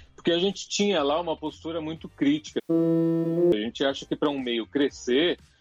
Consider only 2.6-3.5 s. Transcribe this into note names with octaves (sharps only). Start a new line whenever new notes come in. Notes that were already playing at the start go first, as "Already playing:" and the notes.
E3
E3
F3